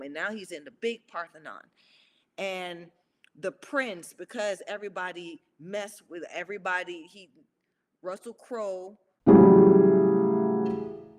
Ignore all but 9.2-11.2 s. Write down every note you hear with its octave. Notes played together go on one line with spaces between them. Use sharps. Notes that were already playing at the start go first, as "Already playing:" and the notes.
A2 C#3 E3 F#3 G3 G#4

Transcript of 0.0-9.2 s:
and now he's in the big Parthenon and the prince because everybody messed with everybody he Russell Crowe,